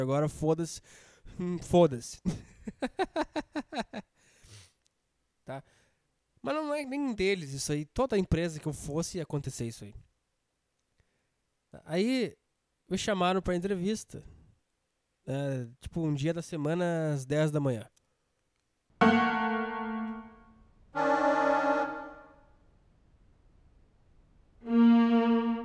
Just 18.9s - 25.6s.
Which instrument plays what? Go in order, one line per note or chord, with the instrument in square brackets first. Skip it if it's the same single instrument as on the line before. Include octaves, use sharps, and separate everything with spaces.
[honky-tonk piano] A3 A#3 F#5
[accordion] D#3 C#4 D4
[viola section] A#3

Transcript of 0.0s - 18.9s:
Agora foda-se, hum, foda-se. tá? Mas não é nem deles isso aí. Toda empresa que eu fosse ia acontecer isso aí. Aí me chamaram pra entrevista. É, tipo, um dia da semana às 10 da manhã.